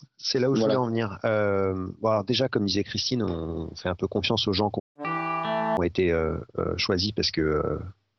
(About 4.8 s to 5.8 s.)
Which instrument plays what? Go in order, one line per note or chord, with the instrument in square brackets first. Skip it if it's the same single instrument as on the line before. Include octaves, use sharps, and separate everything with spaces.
[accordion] D3
[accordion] E3 [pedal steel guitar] G4
[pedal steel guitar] A3